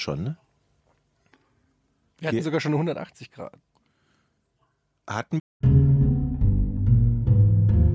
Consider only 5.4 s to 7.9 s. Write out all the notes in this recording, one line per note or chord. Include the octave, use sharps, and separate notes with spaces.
D#2 C#3
B3 C4
G1
A#2
G#2 E3
D#2 F3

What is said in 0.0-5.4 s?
schon, ne? Wir hatten Ge- sogar schon eine 180 Grad. Hatten